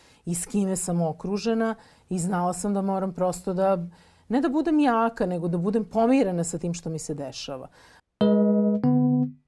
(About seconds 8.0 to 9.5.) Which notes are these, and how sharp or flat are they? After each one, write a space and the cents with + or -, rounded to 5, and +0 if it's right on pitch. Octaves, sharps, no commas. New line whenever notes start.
G#3 +0 B4 -35 D#5 +30
D3 +0 B3 +15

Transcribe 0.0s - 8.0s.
i s kime sam okružena i znala sam da moram prosto da ne da budem jaka, nego da budem pomirena sa tim što mi se dešava.